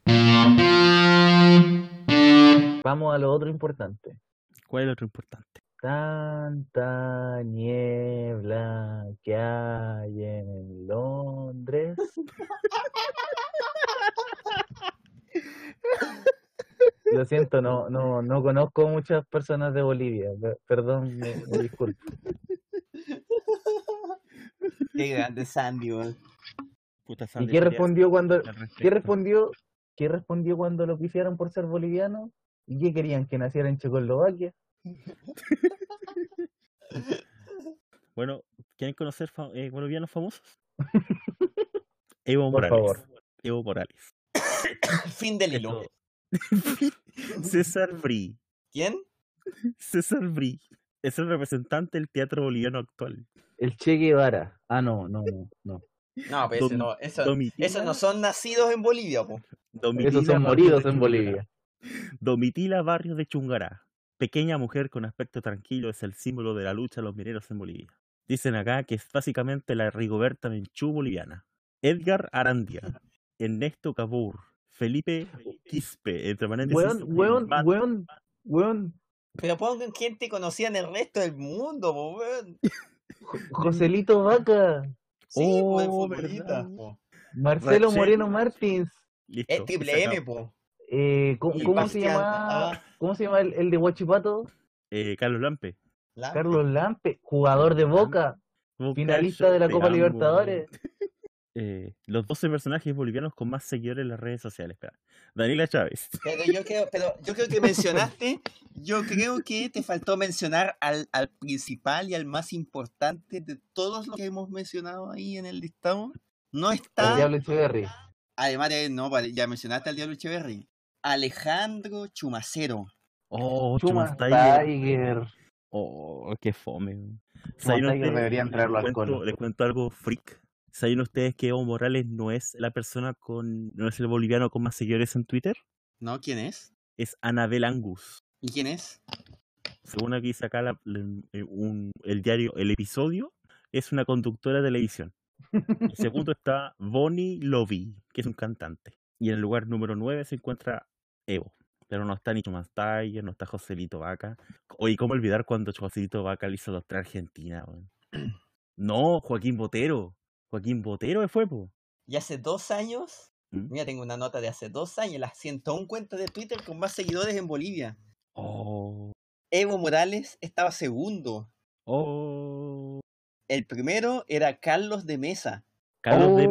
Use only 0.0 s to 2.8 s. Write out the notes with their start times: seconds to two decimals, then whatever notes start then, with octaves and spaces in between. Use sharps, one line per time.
0.08 A#2
0.58 F3
2.10 D3